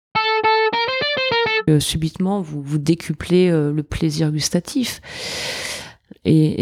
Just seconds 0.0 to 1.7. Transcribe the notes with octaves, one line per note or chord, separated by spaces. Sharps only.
A4
A4
A#4
C5
D5
C5
A#4
A4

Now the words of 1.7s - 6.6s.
euh, subitement vous vous décuplez euh, le plaisir gustatif. Et,